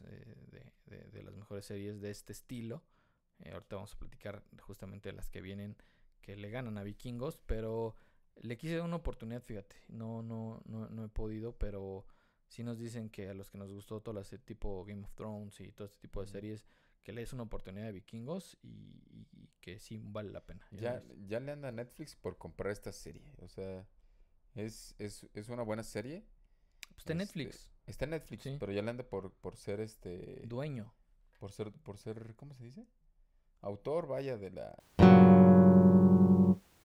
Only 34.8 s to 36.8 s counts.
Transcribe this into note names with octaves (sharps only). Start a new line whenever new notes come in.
G2 A#2 C#3 F#3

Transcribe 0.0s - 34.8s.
eh, de, de- de las mejores series de este estilo. Eh, ahorita vamos a platicar justamente de las que vienen que le ganan a Vikingos, pero le quise dar una oportunidad, fíjate. No, no, no, no he podido, pero sí nos dicen que a los que nos gustó todo ese tipo Game of Thrones y todo este tipo de series, que le des una oportunidad de Vikingos y, que sí vale la pena. Ya, ya le anda a Netflix por comprar esta serie. O sea, es, es, es una buena serie. Pues está en Este, Netflix, Está en Netflix, Sí. pero ya le anda por, por ser este. dueño. Por ser, por ser, ¿cómo se dice? Autor, vaya, de la